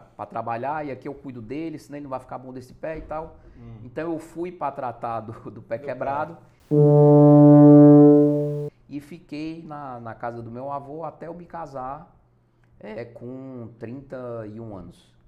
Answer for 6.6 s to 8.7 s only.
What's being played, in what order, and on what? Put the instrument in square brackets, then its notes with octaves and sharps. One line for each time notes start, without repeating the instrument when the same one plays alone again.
[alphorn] D3